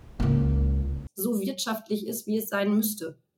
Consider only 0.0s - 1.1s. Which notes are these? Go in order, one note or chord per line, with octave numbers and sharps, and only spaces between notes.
C#2 A#3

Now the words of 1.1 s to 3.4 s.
so wirtschaftlich ist, wie es sein müsste.